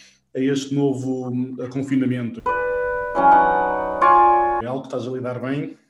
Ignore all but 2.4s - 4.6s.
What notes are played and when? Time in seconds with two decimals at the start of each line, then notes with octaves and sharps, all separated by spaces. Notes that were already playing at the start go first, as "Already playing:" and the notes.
2.46 B4 D5
3.15 E3 F#3 C#4
3.31 D#4 D5 F#5 A5
4.01 F4 C#5 D5 G#5